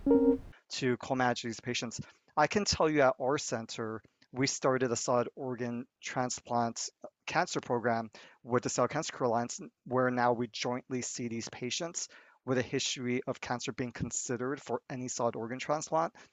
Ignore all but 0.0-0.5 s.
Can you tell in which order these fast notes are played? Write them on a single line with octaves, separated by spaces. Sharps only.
C#4 A#4 C4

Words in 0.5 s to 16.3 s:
to co-manage these patients. I can tell you at our center, we started a solid organ transplant cancer program with the Cell Cancer Alliance, where now we jointly see these patients with a history of cancer being considered for any solid organ transplant